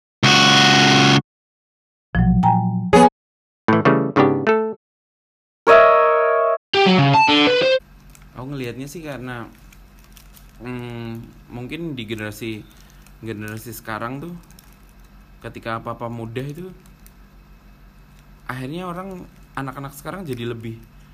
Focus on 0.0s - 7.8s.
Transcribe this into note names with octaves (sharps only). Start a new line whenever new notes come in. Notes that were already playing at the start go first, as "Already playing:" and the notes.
C#2 F#4
A#1 B2 F3 F#3
A#2 F#3 G5 G#5 A#5
F3 G3 A#3 B3 G#4 C#5
A2 E3
C#3 E3 G3 A3
G#2 C#3 B3 D4 G4
A3 A4
A#4 C#5 D#5 E5
G4
F#3
C#3
A5
D3
B4
C5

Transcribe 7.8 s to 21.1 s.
Aku ngelihatnya sih karena hmm, mungkin di generasi generasi sekarang tuh ketika apa apa mudah itu akhirnya orang anak-anak sekarang jadi lebih